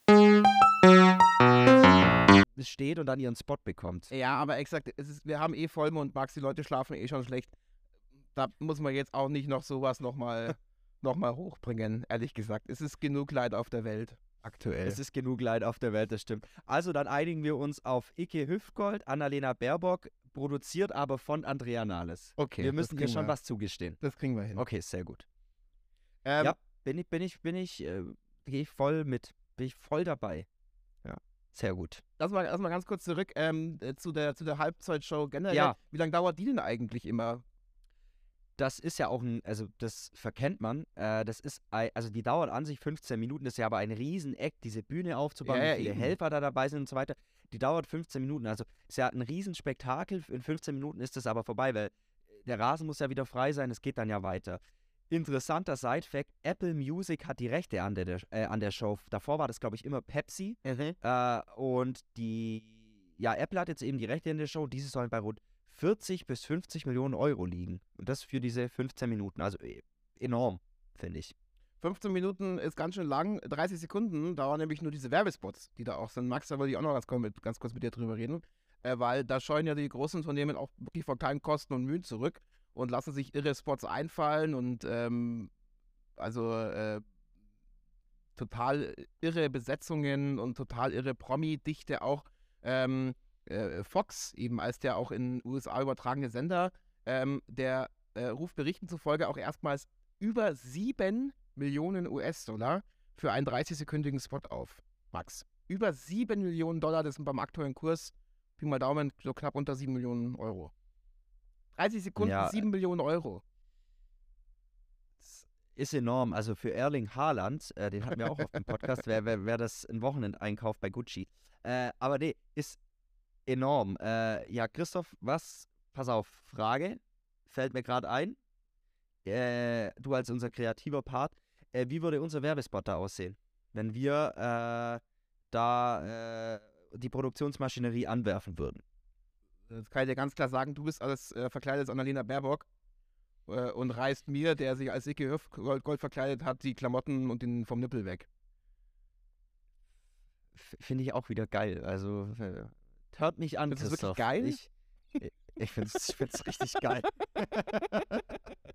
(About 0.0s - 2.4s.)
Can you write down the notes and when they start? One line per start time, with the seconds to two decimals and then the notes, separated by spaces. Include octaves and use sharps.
0.08 G#3
0.45 G5
0.62 E6
0.83 F#3
1.20 A#5
1.40 B2
1.67 C4
1.83 F#2
2.02 A#1
2.28 G2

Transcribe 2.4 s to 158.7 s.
steht und dann ihren Spot bekommt. Ja, aber exakt, es ist, wir haben eh Vollmond, Max, die Leute schlafen eh schon schlecht. Da muss man jetzt auch nicht noch sowas nochmal noch mal hochbringen, ehrlich gesagt. Es ist genug Leid auf der Welt aktuell. Es ist genug Leid auf der Welt, das stimmt. Also dann einigen wir uns auf Icke Hüftgold, Annalena Baerbock, produziert aber von Andrea Nahles. okay, wir müssen hier kriegen schon wir, was zugestehen. Das kriegen wir hin. Okay, sehr gut. Ähm, ja, bin ich, bin ich, bin ich, äh, gehe ich voll mit, bin ich voll dabei. Sehr gut. Lass mal, lass mal ganz kurz zurück ähm, äh, zu, der, zu der Halbzeitshow generell. Ja. Wie lange dauert die denn eigentlich immer? Das ist ja auch ein, also das verkennt man. Äh, das ist, also die dauert an sich 15 Minuten, das ist ja aber ein Rieseneck, diese Bühne aufzubauen, Ja, ja, wie viele eben. Helfer da dabei sind und so weiter. Die dauert 15 Minuten. Also ist ja ein Riesenspektakel. In 15 Minuten ist das aber vorbei, weil der Rasen muss ja wieder frei sein, es geht dann ja weiter. Interessanter Side-Fact: Apple Music hat die Rechte an der, äh, an der Show. Davor war das, glaube ich, immer Pepsi. Äh, und die, ja, Apple hat jetzt eben die Rechte in der Show. Diese sollen bei rund 40 bis 50 Millionen Euro liegen. Und das für diese 15 Minuten. Also äh, enorm, finde ich. 15 Minuten ist ganz schön lang. 30 Sekunden dauern nämlich nur diese Werbespots, die da auch sind. Max, da wollte ich auch noch ganz, kurz mit- ganz kurz mit dir drüber reden. Äh, weil da scheuen ja die großen Unternehmen auch wirklich vor keinen Kosten und Mühen zurück und lassen sich irre Spots einfallen und ähm, also äh, total irre Besetzungen und total irre Promi-Dichte auch. Ähm, äh, Fox, eben als der auch in USA übertragene Sender, ähm, der äh, ruft Berichten zufolge auch erstmals über 7 Millionen US-Dollar für einen 30-sekündigen Spot auf. Max. Über 7 Millionen Dollar, das sind beim aktuellen Kurs, Pi mal Daumen, so knapp unter 7 Millionen Euro. 30 Sekunden, Ja. 7 Millionen Euro. ist enorm. Also für Erling Haaland, äh, den hatten wir auch auf dem Podcast, wäre wär, wär das ein Wochenendeinkauf bei Gucci. Äh, aber nee, ist enorm. Äh, ja, Christoph, was, pass auf, Frage, fällt mir gerade ein. Äh, du als unser kreativer Part, äh, wie würde unser Werbespot da aussehen, wenn wir äh, da die Produktionsmaschinerie anwerfen würden? Das kann ich dir ganz klar sagen, du bist als äh, verkleidetes Annalena Baerbock äh, und reißt mir, der sich als Icke Gold, Gold verkleidet hat, die Klamotten und den vom Nippel weg. Finde ich auch wieder geil. Also äh, hört mich an. Ist das wirklich geil? Ich, ich finde es ich richtig geil.